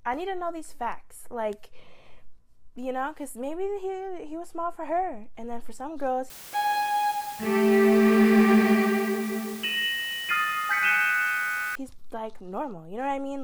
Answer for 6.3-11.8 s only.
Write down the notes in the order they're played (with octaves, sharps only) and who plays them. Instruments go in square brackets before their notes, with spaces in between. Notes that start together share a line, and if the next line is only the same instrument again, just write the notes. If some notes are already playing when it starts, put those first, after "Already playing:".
[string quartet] G#5
[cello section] A3 G4
[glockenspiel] A#6 D#7 E7 F#7
D#6 F6 A6 C7 D#7
G#5 G6 B6 C#7
F#6 D#7 E7 G7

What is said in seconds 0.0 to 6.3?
I need to know these facts. Like, you know, because maybe he he was small for her, and then for some girls